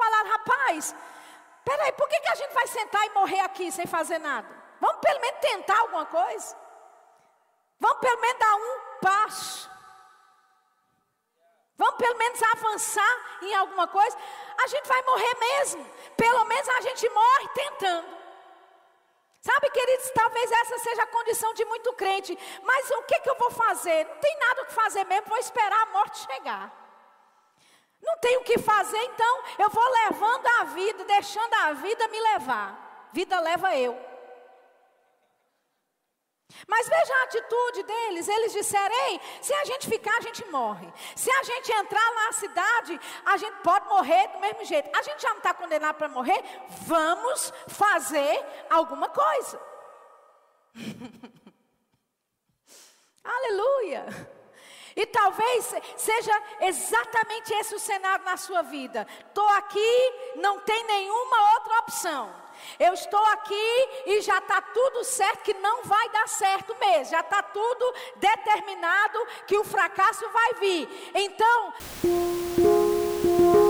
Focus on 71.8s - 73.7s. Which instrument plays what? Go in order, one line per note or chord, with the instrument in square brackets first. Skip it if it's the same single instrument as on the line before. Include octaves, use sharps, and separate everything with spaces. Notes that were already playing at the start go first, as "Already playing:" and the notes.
[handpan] F4
F4
G#4
F4
F4
G#4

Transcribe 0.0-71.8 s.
falaram: Rapaz, peraí, por que, que a gente vai sentar e morrer aqui sem fazer nada? Vamos pelo menos tentar alguma coisa. Vamos pelo menos dar um passo. Vamos pelo menos avançar em alguma coisa. A gente vai morrer mesmo. pelo menos a gente morre tentando. Sabe, queridos, talvez essa seja a condição de muito crente. Mas o que, que eu vou fazer? Não tem nada o que fazer mesmo, vou esperar a morte chegar. Não tenho o que fazer, então eu vou levando a vida, deixando a vida me levar. Vida leva eu. Mas veja a atitude deles. Eles disseram: Ei, se a gente ficar, a gente morre. Se a gente entrar na cidade, a gente pode morrer do mesmo jeito. A gente já não está condenado para morrer. Vamos fazer alguma coisa. Aleluia. E talvez seja exatamente esse o cenário na sua vida. Estou aqui, não tem nenhuma outra opção. Eu estou aqui e já está tudo certo que não vai dar certo mesmo. Já está tudo determinado que o fracasso vai vir. Então,